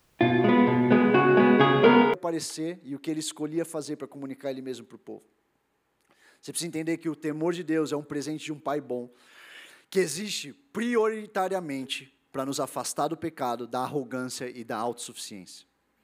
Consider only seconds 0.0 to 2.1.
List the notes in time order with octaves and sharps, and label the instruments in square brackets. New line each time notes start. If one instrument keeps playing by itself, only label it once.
[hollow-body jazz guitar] B2 F4
G#3 B3
B2
G#3 B3
C#3 F#4
G#3 B3
C#3 G#4
G#3 B3 A#4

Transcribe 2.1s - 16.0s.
aparecer e o que ele escolhia fazer para comunicar ele mesmo para o povo. Você precisa entender que o temor de Deus é um presente de um pai bom, que existe prioritariamente para nos afastar do pecado, da arrogância e da autossuficiência.